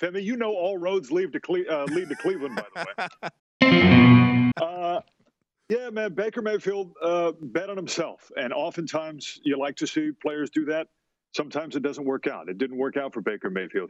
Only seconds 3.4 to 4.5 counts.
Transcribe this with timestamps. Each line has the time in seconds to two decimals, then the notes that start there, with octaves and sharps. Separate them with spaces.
3.62 C4
3.72 F3
3.81 F#2
3.91 B2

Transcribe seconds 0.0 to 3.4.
Femi, you know all roads lead to Cle- uh, lead to Cleveland, by the way.